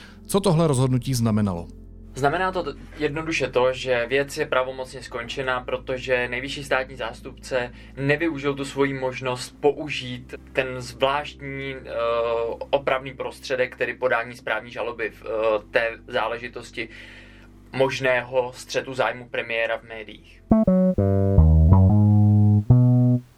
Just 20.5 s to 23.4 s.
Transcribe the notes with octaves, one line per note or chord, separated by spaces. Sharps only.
A3
F#3
G2
D#2
F#2
G#2
B2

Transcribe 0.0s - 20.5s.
Co tohle rozhodnutí znamenalo? Znamená to jednoduše to, že věc je pravomocně skončena, protože nejvyšší státní zástupce nevyužil tu svoji možnost použít ten zvláštní uh, opravný prostředek, který podání správní žaloby v uh, té záležitosti možného střetu zájmu premiéra v médiích.